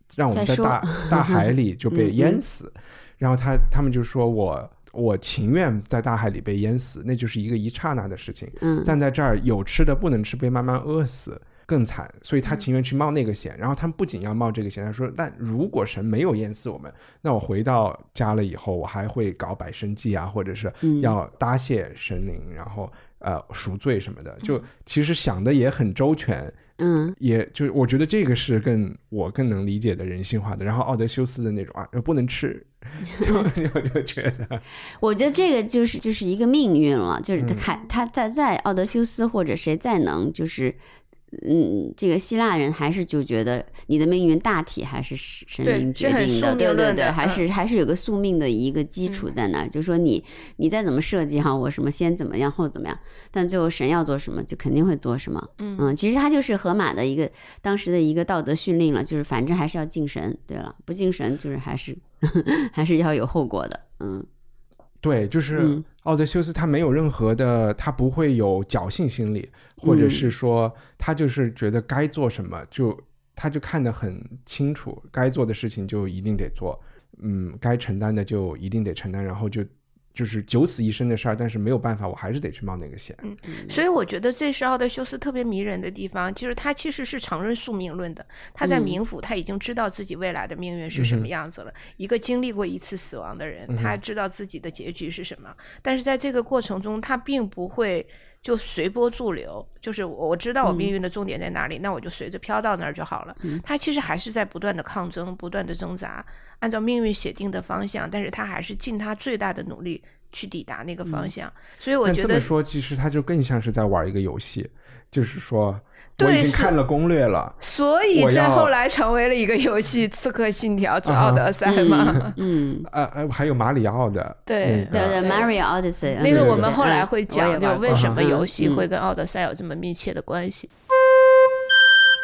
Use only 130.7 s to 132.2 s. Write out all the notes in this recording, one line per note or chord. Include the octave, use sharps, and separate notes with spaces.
C5
G6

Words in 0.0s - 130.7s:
让我们在大 大海里就被嗯淹死，然后他他们就说我。我情愿在大海里被淹死，那就是一个一刹那的事情。嗯但在这儿有吃的不能吃，被慢慢饿死，更惨，所以他情愿去冒那个险。然后他们不仅要冒这个险，他说，但如果神没有淹死我们，那我回到家了以后，我还会搞百生祭啊，或者是要答谢神灵，然后呃赎罪什么的，就其实想的也很周全。嗯也就是我觉得这个是更我更能理解的人性化的。然后奥德修斯的那种啊，呃不能吃，就我就觉得，我觉得这个就是就是一个命运了，就是他看他在在奥德修斯或者谁再能就是。嗯，这个希腊人还是就觉得你的命运大体还是神对灵决定的，对对对，还是还是有个宿命的一个基础在那儿，就说你你再怎么设计哈，我什么先怎么样后怎么样，但最后神要做什么就肯定会做什么。嗯其实他就是荷马的一个当时的一个道德训令了，就是反正还是要敬神。对了，不敬神就是还是还是要有后果的。嗯对，就是嗯。奥德修斯他没有任何的，他不会有侥幸心理，或者是说他就是觉得该做什么就他就看得很清楚，该做的事情就一定得做，嗯，该承担的就一定得承担，然后就就是九死一生的事儿，但是没有办法，我还是得去冒那个险。嗯所以我觉得这是奥德修斯特别迷人的地方，就是他其实是承认宿命论的。他在嗯冥府，他已经知道自己未来的命运是什么样子了。一个经历过一次死亡的人，他知道自己的结局是什么。但是在这个过程中，他并不会就随波逐流，就是我我知道我命运的终点在哪里，那我就随着飘到那儿就好了。他其实还是在不断的抗争，不断的挣扎，按照命运写定的方向，但是他还是尽他最大的努力去抵达那个方向。所以我觉得这么说，其实他就更像是在玩一个游戏，就是说我对已经看了攻略了，所以这后来成为了一个游戏《刺客信条》之奥德赛嘛。嗯，呃呃，还有马里奥的，对对对，Mario Odyssey，因为对我们后来嗯会讲，就为什么嗯游戏嗯会跟奥德赛有这么密切的关系。